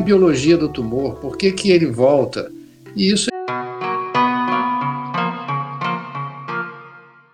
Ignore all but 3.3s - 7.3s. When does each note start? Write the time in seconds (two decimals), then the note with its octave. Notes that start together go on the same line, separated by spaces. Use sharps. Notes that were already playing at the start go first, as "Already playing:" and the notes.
Already playing: F#4
3.48 B2
3.81 F#3 A#3
4.14 B2 B3
4.48 F#3 A#3
4.81 C#3
5.14 F3 A#3
5.48 C#3
5.81 F3 A#3
6.15 C#3
6.48 F3 A#3